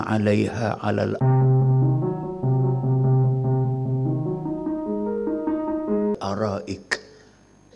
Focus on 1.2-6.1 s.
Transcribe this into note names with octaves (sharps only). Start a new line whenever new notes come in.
C3
C3
C3
D#3
F#3
F#3
C3
F#3
C3
C3
C3
C3
C3
C3
D#3
F#3
D#4
D#4
G#3
A#4
D#4
D#4
D#4
G#3